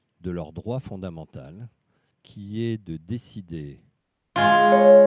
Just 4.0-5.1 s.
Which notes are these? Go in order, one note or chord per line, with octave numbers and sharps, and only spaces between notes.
G#3 F4
C#5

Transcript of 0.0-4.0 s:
de leur droit fondamental, qui est de décider